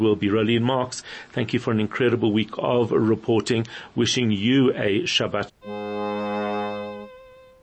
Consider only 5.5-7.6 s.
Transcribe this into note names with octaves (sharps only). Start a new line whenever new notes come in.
G#2 G#3 C5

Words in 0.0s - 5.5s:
will be. Rolene Marks, thank you for an incredible week of reporting. Wishing you a Shabbat